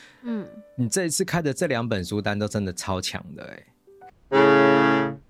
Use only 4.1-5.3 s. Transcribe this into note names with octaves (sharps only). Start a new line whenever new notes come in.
A2 C#3